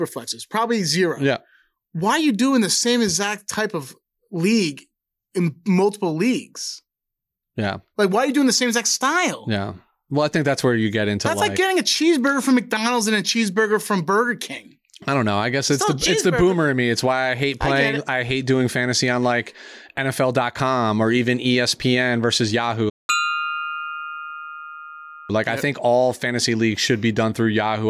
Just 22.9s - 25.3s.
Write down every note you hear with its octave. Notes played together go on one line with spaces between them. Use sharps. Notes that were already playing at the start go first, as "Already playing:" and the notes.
D#6 F6 D#7 F7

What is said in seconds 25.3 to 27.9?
Like I think all fantasy leagues should be done through Yahoo.